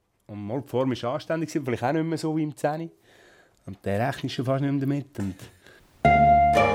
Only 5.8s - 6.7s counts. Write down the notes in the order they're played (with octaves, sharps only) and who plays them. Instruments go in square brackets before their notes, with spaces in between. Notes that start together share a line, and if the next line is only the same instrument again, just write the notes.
[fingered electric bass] D2 [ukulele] F5
[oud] D#2 G#2 D5